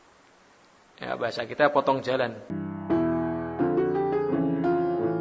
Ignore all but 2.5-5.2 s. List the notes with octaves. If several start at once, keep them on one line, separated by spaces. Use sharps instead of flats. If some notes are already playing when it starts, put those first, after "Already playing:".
Already playing: G2 E3
E2 B2 E4
F2 D3 F4
F#4
G4
G#4
F2 C#3 E3
F4
A2 E3